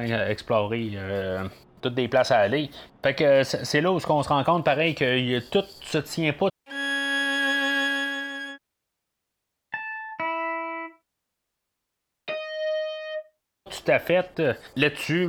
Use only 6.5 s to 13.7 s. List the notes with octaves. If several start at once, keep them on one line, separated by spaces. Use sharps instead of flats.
C#4 G#6
A5
E4
D#5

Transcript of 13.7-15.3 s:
tout à fait euh, là-dessus.